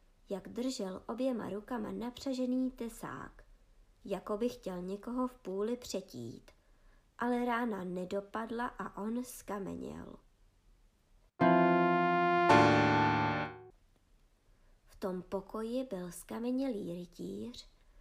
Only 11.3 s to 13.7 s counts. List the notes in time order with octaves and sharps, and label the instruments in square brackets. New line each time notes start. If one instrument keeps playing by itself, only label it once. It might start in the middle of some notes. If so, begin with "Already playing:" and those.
[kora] E3 F3 [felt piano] C4 [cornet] F4
[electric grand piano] D#2 D4 A5 [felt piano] A2 [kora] F#4